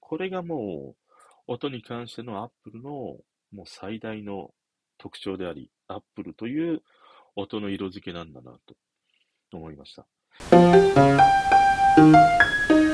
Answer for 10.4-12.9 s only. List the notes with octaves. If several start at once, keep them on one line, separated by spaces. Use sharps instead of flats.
F3
G4
C#3
G5
G5
D#3
F5
G#6
D#4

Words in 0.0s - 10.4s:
これがもう、音に関してのアップルのもう最大の特徴であり、アップルという音の色付けなんだなと思いました。